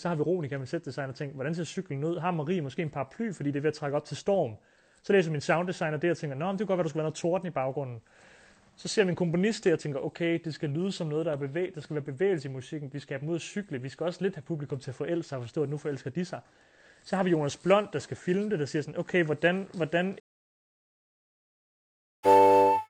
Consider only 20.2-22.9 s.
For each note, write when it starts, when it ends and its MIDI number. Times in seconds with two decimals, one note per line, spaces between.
22.25 22.70 43
22.25 22.77 81